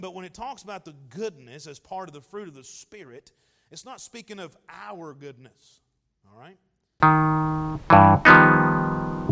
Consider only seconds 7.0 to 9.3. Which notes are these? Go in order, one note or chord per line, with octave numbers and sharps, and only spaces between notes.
D#3
G2 E3
D#3 F3 G3 B3 D#4